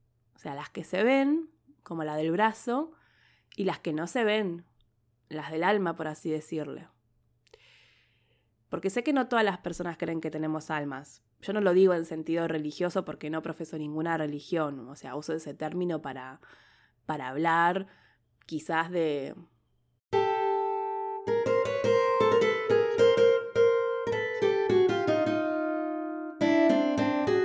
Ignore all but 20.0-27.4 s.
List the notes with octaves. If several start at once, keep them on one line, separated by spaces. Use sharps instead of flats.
G4 A4
G#4 A#4
A#4 C5
B4 C#5
A#4 C5
A4
A#4
A4 B4
G#4 A#4
A#4 C5
A#4 C5
A#4 C5
A#4
A4 B4
G4 A4
F#4 G#4
F4 G4
D#4 F4
D#4 F4
D4 E4
C4 D4
C4 D4
F#4 G#4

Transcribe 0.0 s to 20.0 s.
O sea, las que se ven, como la del brazo, y las que no se ven, las del alma, por así decirle. Porque sé que no todas las personas creen que tenemos almas. Yo no lo digo en sentido religioso porque no profeso ninguna religión. O sea, uso ese término para, para hablar quizás de,